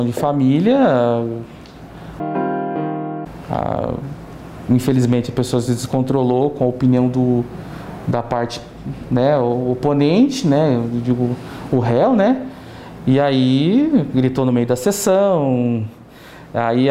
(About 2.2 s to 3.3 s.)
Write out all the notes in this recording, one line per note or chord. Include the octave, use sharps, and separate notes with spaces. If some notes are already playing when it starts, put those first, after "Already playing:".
Already playing: D#3 G3 F4
G3 C4 F4
D#3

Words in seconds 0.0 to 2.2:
de família.